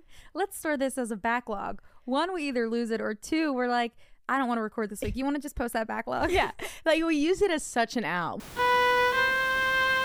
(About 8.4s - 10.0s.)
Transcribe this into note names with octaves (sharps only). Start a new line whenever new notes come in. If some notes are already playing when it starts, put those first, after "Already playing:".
B4
C5